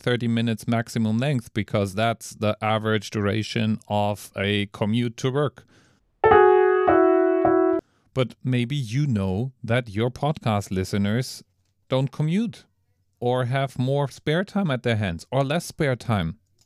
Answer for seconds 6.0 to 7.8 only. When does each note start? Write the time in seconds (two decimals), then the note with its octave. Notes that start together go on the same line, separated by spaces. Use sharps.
6.24 A4
6.31 F#4 G#4
6.87 E4 F#4
7.45 E4 F#4